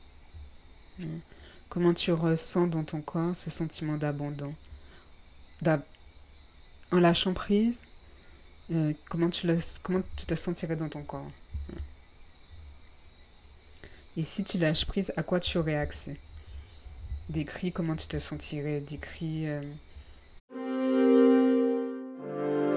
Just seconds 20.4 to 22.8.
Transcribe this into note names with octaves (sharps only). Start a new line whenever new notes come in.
C4 G4 A#4
D3 G3 D4 F4 C5